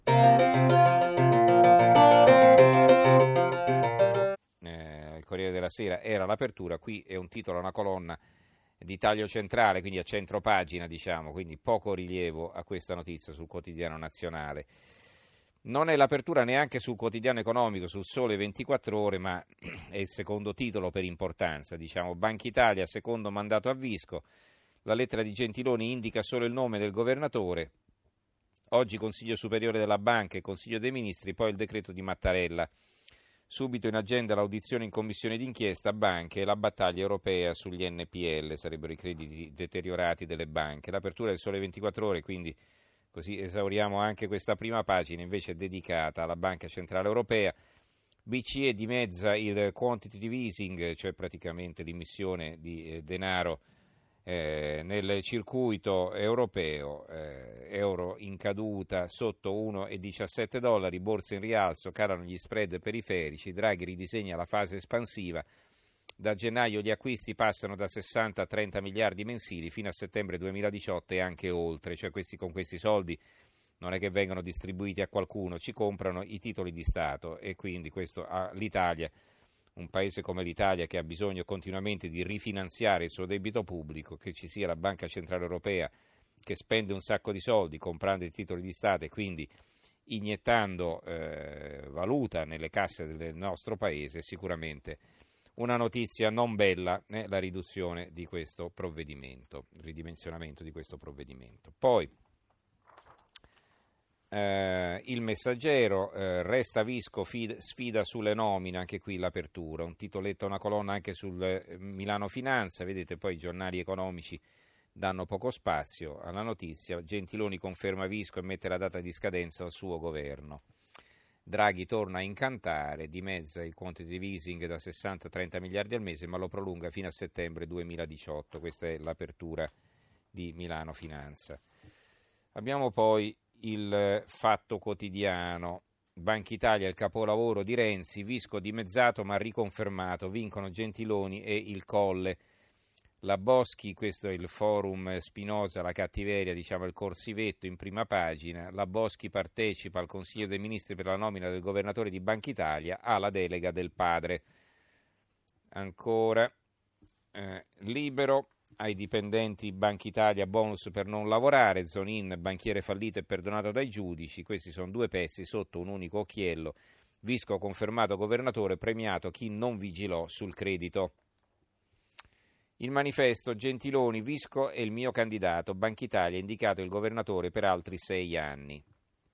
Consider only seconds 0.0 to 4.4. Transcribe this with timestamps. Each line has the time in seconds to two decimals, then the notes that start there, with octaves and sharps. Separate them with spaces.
0.07 C3 A#3
0.23 F3
0.39 F3 C4
0.54 C3
0.69 C3 F4
0.86 F3
1.01 F3
1.17 C3
1.32 A#2
1.48 F3
1.64 F3
1.79 A#2
1.95 A#2 D4
2.11 F3
2.26 F3 C4
2.41 A#2
2.58 C3 C4
2.73 F3
2.88 F3 C4
3.05 C3
3.20 C3
3.36 F3
3.52 F3
3.67 C3
3.83 A#2
3.99 G3
4.14 G3